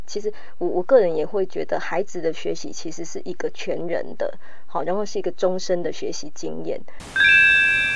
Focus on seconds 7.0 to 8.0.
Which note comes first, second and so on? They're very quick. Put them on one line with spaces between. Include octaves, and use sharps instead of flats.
G6 G#6 D7 E7